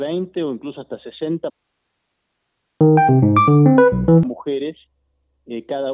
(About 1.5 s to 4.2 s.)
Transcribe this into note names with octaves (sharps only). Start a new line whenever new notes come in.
D#3
G5
C3
G#2
D6
D3
C4
B4
B1
E3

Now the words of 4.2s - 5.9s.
mujeres cada